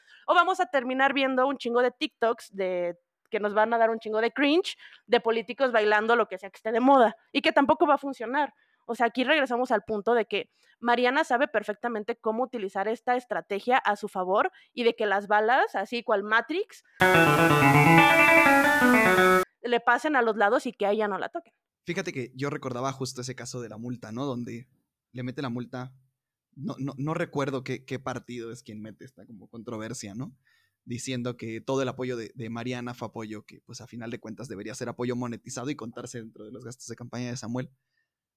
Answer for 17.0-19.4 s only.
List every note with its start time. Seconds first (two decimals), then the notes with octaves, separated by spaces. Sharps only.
17.01 F#3
17.14 E3
17.27 D3
17.38 E3
17.50 D3
17.62 C#3
17.74 D3
17.86 E3
17.98 D4
18.10 E4
18.19 D4
18.28 E4
18.37 D4
18.46 C#4
18.64 D4
18.81 B3
18.94 A3
19.05 F#3
19.17 F#3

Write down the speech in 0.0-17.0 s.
O vamos a terminar viendo un chingo de TikToks de que nos van a dar un chingo de cringe de políticos bailando lo que sea que esté de moda y que tampoco va a funcionar. O sea, aquí regresamos al punto de que Mariana sabe perfectamente cómo utilizar esta estrategia a su favor y de que las balas, así cual Matrix,